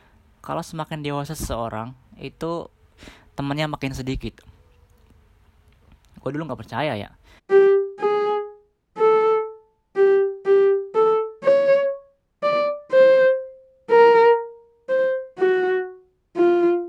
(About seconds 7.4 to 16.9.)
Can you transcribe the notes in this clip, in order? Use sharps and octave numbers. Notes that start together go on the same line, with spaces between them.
G4
G#4
A4
G4
G4
A4
C#5
D5
C5
A#4
C5
F#4
F4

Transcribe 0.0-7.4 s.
kalau semakin dewasa seseorang itu temannya makin sedikit. gue dulu nggak percaya ya